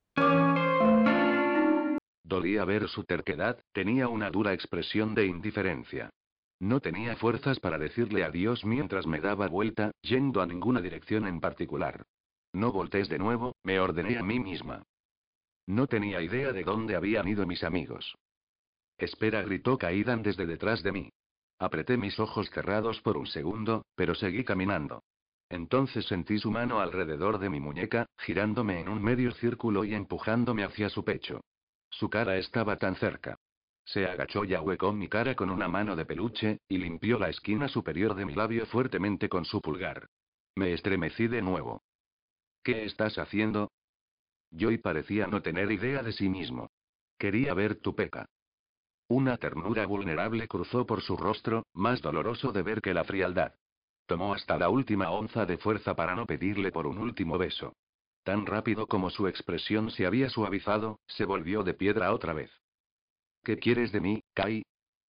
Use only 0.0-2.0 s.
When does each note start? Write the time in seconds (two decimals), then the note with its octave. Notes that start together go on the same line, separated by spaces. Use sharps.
0.18 E3 C#4 C#5 D6
0.56 C5
0.80 A3 B4
1.06 C#4 D4 F4
1.55 C4 D#4